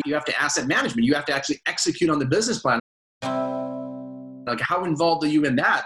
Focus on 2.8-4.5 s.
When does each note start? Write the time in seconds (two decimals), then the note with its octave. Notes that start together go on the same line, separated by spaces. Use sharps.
3.22 C3 G3 C4 E4